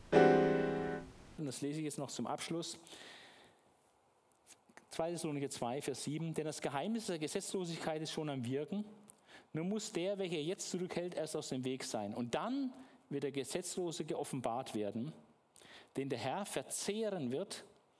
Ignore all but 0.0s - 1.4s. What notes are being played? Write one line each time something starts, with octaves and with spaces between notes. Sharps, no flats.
E3 G3 G#3 C4 D4 F#4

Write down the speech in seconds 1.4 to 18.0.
Und das lese ich jetzt noch zum Abschluss. 2. Thessalonicher 2, Vers 7. Denn das Geheimnis der Gesetzlosigkeit ist schon am Wirken. Nur muss der, welcher jetzt zurückhält, erst aus dem Weg sein. Und dann wird der Gesetzlose geoffenbart werden, den der Herr verzehren wird